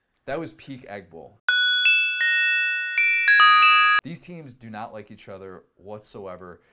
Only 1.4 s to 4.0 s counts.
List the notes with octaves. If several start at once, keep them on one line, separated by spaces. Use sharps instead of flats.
F#6
E7
A#6
D7
G#6
D#6
E7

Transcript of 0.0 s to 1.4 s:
That was peak Egg Bowl.